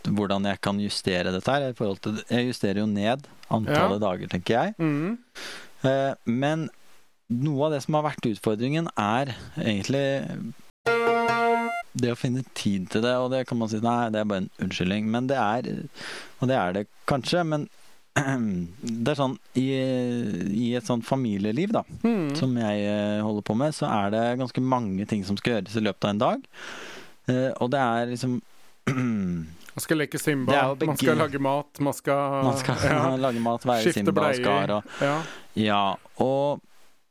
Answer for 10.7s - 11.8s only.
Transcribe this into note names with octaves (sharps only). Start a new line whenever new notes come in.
A#3 F5
A#4
A#3